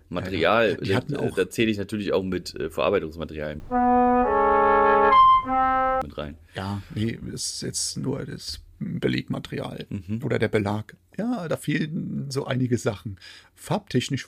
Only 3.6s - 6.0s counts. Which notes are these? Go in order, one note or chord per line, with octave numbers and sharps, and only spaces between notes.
B3
G#3 C#4 A4
C6
C4